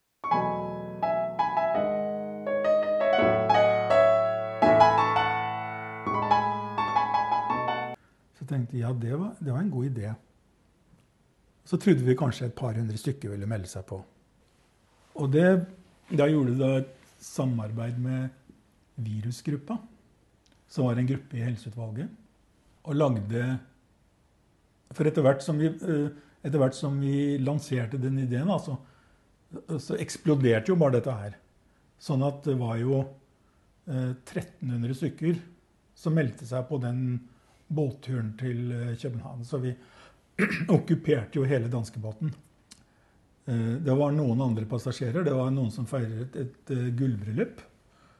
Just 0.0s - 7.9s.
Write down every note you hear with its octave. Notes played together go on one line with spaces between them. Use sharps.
C#6
E2 B2 F#3 A3 G#5 B5
E5 G#5
G#5 B5
E5 G#5
G#2 D#3 G#3 D#5 F#5
C#5
D#5
D#5
C#5 E5
F#5
A2 F#3 A3 C#5 E5
G#5
D#5 F#5
C#5 E5
A2 E3 A3 E5 G#5
G#5 B5
A5 C#6
F#5 A5
A2 G#3 B5 C#6
A5
G#5 B5
A5 C#6
C#6
G#5 B5
G#5 B5
G#5 B5
B2 A3 A5 C#6
F#5 A5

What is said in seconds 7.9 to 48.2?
Så tenkte jeg ja, det var, det var en god idé. Så trodde vi kanskje et par hundre stykker ville melde seg på. Og det da gjorde de et samarbeid med Virusgruppa, som var en gruppe i helseutvalget, og lagde For etter hvert som vi, eh, hvert som vi lanserte den ideen, altså, så eksploderte jo bare dette her. Sånn at det var jo 1300 stykker som meldte seg på den båtturen til København. Så vi okkuperte jo hele danskebåten. Det var noen andre passasjerer. Det var noen som feiret et, et gullbryllup.